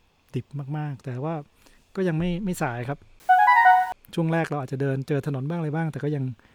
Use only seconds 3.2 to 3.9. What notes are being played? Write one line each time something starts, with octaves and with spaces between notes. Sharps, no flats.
F#5
G#5
B5
A#5
F#5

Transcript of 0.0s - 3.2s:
ดิบมากๆ แต่ว่าก็ยังไม่ไม่สายครับ